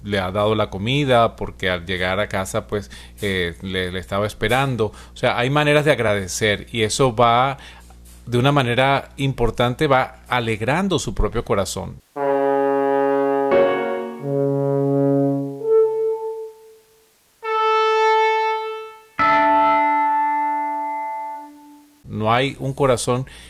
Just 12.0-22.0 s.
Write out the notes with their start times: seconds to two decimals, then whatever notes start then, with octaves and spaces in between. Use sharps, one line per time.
12.17 C#3
13.51 A#3 F#4 C#5
14.22 C#3
15.62 A4
17.45 A4
19.19 D4 E5